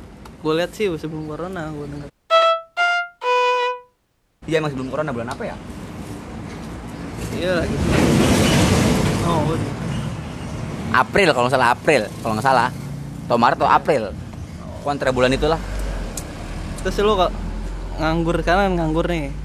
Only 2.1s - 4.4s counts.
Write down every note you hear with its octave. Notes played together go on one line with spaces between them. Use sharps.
E5
F5
B4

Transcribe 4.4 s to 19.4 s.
iya emang sebelum corona bulan apa ya? Iya lagi. Oh, udah. April kalau nggak salah April. Kalau nggak salah. Atau Maret atau April. Kontra bulan itulah. Terus lu kok nganggur sekarang nganggur nih.